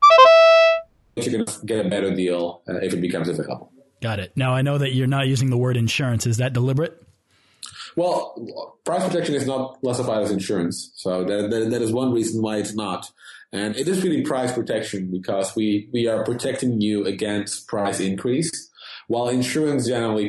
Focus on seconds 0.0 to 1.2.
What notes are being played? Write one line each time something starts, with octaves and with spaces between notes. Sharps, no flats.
D6
E5
C5
E5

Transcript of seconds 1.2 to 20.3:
that you're going to get a better deal uh, if it becomes available. Got it. Now I know that you're not using the word insurance. Is that deliberate? Well, price protection is not classified as insurance, so that, that, that is one reason why it's not. And it is really price protection because we, we are protecting you against price increase. While insurance generally